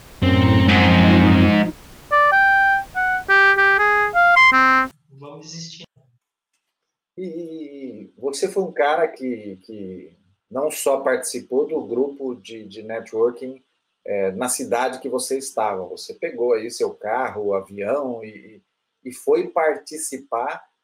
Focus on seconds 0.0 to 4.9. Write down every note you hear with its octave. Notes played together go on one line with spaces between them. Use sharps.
F#2 A2 C4 A#5 C#7
G#2 F3 C4 D#4
D5
G5
F#5
G4
G4
G#4
F5
C6
C4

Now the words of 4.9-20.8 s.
vamos desistir. E você foi um cara que, que não só participou do grupo de, de networking é, na cidade que você estava, você pegou aí seu carro, o avião e, e foi participar